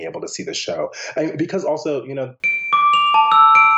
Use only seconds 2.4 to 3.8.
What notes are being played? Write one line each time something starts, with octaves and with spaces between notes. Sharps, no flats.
D7
D6
F7
A5
E6
D7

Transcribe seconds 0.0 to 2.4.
able to see the show. I, because also, you know,